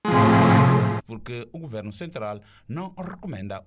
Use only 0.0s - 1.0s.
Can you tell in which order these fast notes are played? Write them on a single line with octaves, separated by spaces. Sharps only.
G#3 F3 C3 A2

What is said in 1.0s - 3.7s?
porque o governo central não recomenda